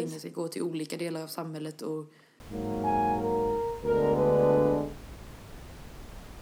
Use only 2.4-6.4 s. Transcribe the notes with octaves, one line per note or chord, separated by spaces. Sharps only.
G#2 F#3 A#3
G#5
A#4
D2 D3 G#3 B3 D4 A#4
B4